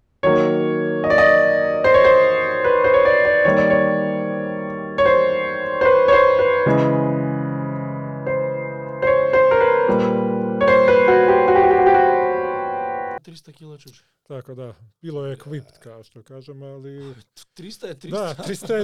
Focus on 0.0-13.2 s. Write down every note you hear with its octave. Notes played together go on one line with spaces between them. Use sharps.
D#3 F#3 A#3 C#5
D#5
D5
D#5
C5
C#5
C5
B4
C5
C#5
D5
D5
D#3 G3 A#3 C#5
D5
C#5
C#5
C5
C5
B4
C#5
C5
B4
C#3 E3 G#3
C5
C5
C#5
C5
A#4
B4
A#2 G3 A#3
C#5
C5
B4
F#4
G4
F#4
G4
F#4
G4
F#4
G4
F#4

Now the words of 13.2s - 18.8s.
300 кила чуч. Така да, било е квипт како што кажам, али 300 е 300. Да, 300 е